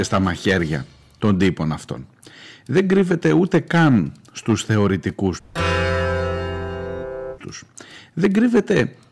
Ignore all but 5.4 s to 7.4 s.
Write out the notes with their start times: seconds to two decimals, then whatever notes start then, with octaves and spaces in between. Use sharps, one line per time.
5.55 F2 C3 E3 B4 A#6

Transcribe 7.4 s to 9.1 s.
τους. Δεν κρύβεται